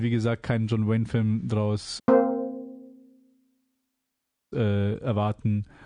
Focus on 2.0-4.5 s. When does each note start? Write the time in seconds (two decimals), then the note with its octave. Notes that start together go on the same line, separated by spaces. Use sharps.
2.08 A#3 C4 C5